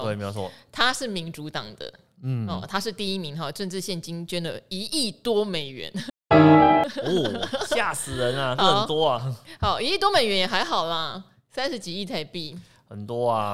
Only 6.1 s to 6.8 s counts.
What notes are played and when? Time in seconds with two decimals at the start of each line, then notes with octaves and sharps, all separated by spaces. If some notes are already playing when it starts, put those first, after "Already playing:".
6.31 G2 D#3 G3 C#4 E5 G#5
6.62 G5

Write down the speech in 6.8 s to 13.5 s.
哦， 吓死人啊！这很多啊。好，一亿多美元也还好啦，三十几亿台币，很多啊。